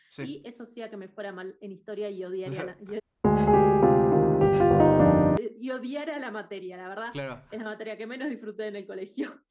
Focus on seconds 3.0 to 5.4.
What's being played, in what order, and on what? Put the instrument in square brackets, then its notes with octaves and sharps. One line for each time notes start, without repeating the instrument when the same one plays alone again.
[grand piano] D2 G#3
G#4
D2 G4
C3 F4
D#3 F4
G1 G4
F4
G1
D#4
F2 D4